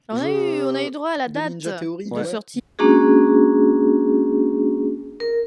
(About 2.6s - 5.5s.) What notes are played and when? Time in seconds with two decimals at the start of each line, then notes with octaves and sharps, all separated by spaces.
2.79 G#3 A#3 C#4 D4 F#4 G#4
5.20 A#4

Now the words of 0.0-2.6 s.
On a, Je- eu, on a eu droit à la date Ninja Theory, de sortie